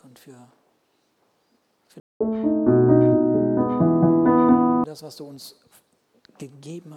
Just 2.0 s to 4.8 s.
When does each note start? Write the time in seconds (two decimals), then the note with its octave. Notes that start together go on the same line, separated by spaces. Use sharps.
2.20 A3
2.43 D#4
2.66 B2
2.88 D#4
3.12 B2
3.34 G#3
3.57 B3
3.80 E3
4.02 E3
4.26 B3
4.49 B3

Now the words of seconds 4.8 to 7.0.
das, was du uns gegeben